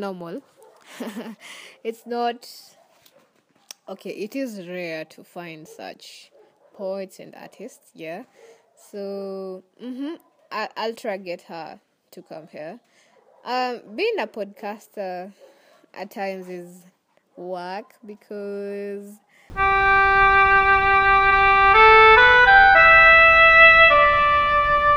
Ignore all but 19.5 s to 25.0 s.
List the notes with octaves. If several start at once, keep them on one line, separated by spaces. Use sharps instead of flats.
G4
G4
A4
B4
G5
E5
D5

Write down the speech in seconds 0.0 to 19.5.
normal it's not okay it is rare to find such poets and artists yeah. So mm-hmm, I, i'll try get her to come here. Um being a podcaster at times is work because